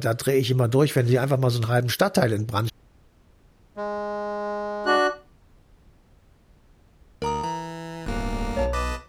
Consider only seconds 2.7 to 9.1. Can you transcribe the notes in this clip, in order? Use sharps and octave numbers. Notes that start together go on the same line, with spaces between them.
G#3
D4 F#4 F#6
D2 A#4 A#5 D#6
E3 A#5
D1 G1 D2 A#3 F#6
B1 C#5 A5
B4 D#5 A5 D6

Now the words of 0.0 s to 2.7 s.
da drehe ich immer durch, wenn sie einfach mal so einen halben Stadtteil in Brand